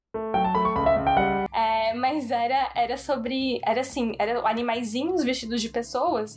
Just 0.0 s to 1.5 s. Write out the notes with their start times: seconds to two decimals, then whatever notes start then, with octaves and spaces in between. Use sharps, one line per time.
0.14 A3
0.34 F#3 G5
0.44 A5
0.55 A3 B5
0.65 C#6
0.76 C#2 B5
0.86 E5
0.96 C#2
1.07 G5
1.17 G3 F#5